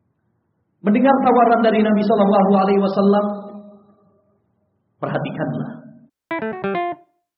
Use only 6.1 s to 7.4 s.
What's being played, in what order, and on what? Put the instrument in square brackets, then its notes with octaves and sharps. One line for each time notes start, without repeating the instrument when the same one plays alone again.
[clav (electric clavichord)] E4
A3
F#4
G3
F4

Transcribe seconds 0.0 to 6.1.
Mendengar tawaran dari Nabi Shallallahu Alaihi Wasallam, perhatikanlah